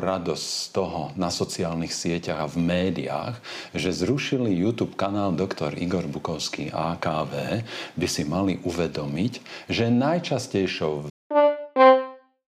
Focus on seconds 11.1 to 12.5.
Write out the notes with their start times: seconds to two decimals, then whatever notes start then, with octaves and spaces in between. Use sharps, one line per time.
11.32 D4
11.76 C4